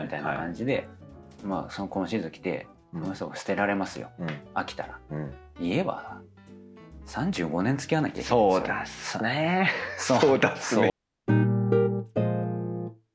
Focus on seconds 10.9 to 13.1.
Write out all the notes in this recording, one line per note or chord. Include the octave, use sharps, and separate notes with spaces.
A#2 G3 D#4 G4
G4 A#4
A#2 F3 G#3 C5 D#5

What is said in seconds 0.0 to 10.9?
みたいな感じで、まあその今シーズン着て、うん。この人捨てられますよ。うん。飽きたら。うん。言えば 35年付き合わなきゃいけないそうだっすね。そう。だっすね。